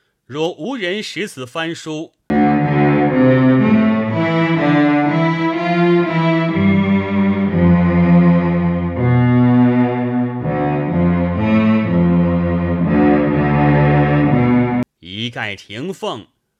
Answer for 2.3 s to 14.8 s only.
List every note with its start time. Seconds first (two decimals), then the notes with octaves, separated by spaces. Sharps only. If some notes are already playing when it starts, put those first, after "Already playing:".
Already playing: D2 D3
2.66 D2 D3
3.15 C3
3.63 A2 A3
4.12 E3 E4
4.60 D3 D4
5.09 E3 E4
5.58 F3 F4
6.06 E3 E4
6.54 G2 G3
7.51 F2 F3
8.97 B2
10.41 D2 D3
10.90 F2 F3
11.39 A2 A3
11.87 F2 F3
12.84 D2 D3
13.32 D2 D3
14.30 B2